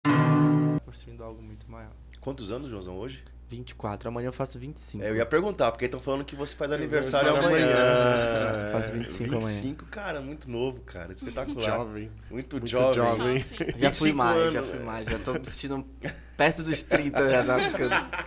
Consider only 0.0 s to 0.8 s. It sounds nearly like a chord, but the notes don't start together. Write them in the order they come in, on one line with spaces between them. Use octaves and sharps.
D3 B2 D#3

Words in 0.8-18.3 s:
construindo algo muito maior. Quantos anos, Joãozão, hoje? 24, amanhã eu faço 25. É, eu ia perguntar, porque estão falando que você faz É, aniversário aniversário amanhã. amanhã. Faço 25 amanhã. 25, cara, muito novo, cara. Espetacular. Jovem. Muito, Muito jovem. jovem. Já fui 25 mais, já anos, fui mais, já tô me sentindo perto dos 30, já tá ficando.